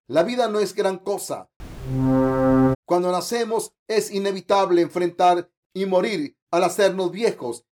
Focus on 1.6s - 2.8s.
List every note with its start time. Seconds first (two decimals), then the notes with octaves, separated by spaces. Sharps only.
1.80 C3